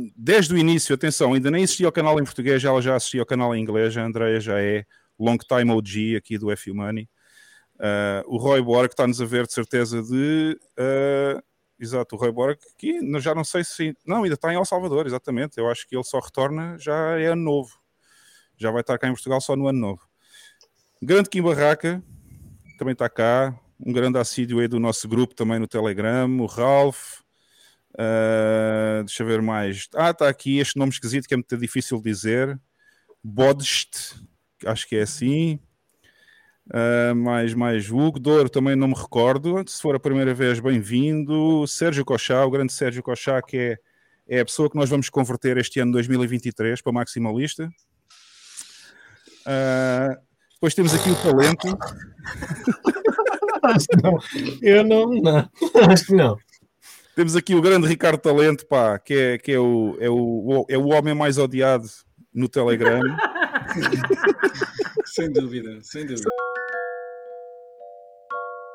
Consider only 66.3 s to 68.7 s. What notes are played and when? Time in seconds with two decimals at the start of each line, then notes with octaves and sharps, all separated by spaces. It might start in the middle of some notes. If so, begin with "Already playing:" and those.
Already playing: B4 F#5
66.38 C#6 F6
66.55 F#6 A6
66.68 A6
66.73 B4 F5 F6 G#6
67.26 B4 F5
67.78 B4 D5 F5
68.30 B4 D5 F5 C#6 F6